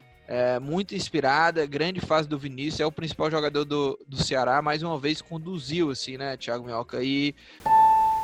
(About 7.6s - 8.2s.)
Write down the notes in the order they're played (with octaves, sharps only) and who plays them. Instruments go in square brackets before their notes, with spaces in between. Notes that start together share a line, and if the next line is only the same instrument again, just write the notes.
[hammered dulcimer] A5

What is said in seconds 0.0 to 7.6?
é, muito inspirada, grande fase do Vinícius, é o principal jogador do, do Ceará, mais uma vez conduziu, assim, né, Thiago Minhoca, e